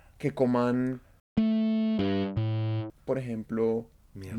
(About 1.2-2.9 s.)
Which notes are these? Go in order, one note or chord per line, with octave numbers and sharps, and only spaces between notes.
A3
G2
A2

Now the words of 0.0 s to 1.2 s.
que coman,